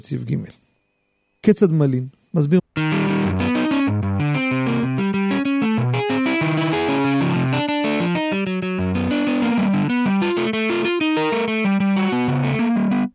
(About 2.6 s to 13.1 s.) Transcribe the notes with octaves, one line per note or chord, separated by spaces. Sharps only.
D#3
G3
D#3
F#2
B3
D#4
C#4
G#2
G2
D3
C4
C3
A#3
C3
G3
G3
C#4
C#4
A3
B2
G#4
C4
E4
D#3
E4
G#4
C#4
C#3
F3
C3
D4
D4
A3
F3
D#4
G3
F#3
F#3
F#2
B3
D4
B3
A#3
G3
D3
B3
G3
F4
A3
A3
F4
F4
D#4
A#4
A3
A3
G3
G3
F#4
B3
C#3
A3
A#3
G3
B3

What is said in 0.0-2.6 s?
סעיף ג' כיצד מלין, מסביר